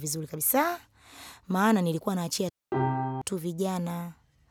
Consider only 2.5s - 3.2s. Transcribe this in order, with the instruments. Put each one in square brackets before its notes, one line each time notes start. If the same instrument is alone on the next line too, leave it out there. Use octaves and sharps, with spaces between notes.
[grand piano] C3 G4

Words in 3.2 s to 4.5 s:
tu vijana,